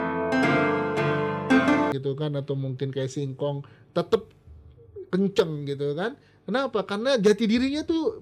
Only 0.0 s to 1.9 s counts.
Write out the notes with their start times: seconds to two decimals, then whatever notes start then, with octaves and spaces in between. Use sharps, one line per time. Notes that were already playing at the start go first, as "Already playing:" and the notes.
Already playing: F2 E3 A3
0.32 C4
0.42 G2 D3 F3 A3 A#3
0.97 G2 D3 F3 A3
1.50 G2 F3 A3 C4
1.68 D4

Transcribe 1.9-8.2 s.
gitu kan atau mungkin kayak singkong tetep kenceng gitu kan. Kenapa? Karena jati dirinya tuh